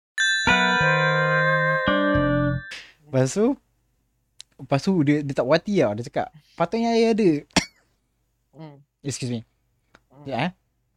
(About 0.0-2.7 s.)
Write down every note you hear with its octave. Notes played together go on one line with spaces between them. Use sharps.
G6 A6
F#3 B3 A#4 B4 E5 F#5
D#3 C5 D#5
G3 D4
F1